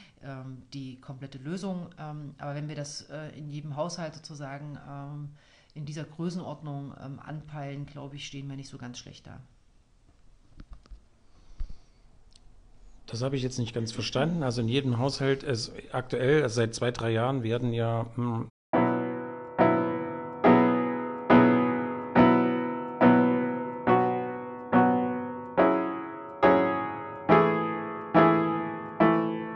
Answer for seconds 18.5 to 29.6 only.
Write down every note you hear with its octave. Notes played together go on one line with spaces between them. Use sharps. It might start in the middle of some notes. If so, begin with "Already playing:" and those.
B2 F#3 B3 E4
B2 F#3 B3 E4
B2 F#3 B3 E4 G#4
B2 F#3 B3 E4 G#4
B2 F#3 B3 E4
B2 F#3 B3 E4
B2 F#3 B3 F#4
B2 F#3 B3 F#4
F#3 C#4 E4 G#4
F#3 C#4 E4 G#4
E3 A3 E4 G#4
E3 A3 E4 G#4
E3 A3 E4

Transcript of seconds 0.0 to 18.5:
ähm, die komplette Lösung. Ähm, aber wenn wir das äh, in jedem Haushalt sozusagen ähm, in dieser Größenordnung ähm, anpeilen, glaube ich, stehen wir nicht so ganz schlecht da. Das habe ich jetzt nicht ganz verstanden. Also in jedem Haushalt ist aktuell, also seit zwei, drei Jahren werden ja mh, hm,